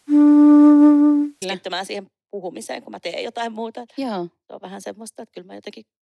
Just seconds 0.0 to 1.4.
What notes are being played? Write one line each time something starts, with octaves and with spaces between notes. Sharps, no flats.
D4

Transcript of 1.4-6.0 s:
keskittymään siihen puhumiseen, kun mä teen jotain muuta. Joo. Se on vähän semmoista, että kyllä mä jotenkin